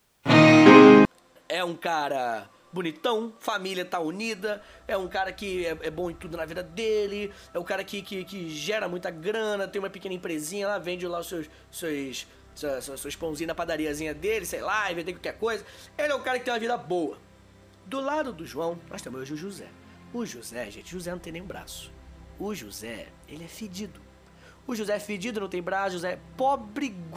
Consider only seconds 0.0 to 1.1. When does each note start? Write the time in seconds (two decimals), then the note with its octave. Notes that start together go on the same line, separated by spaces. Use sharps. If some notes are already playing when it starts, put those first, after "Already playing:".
0.25 A#2 D#3 D#4
0.65 C3 G#3 C4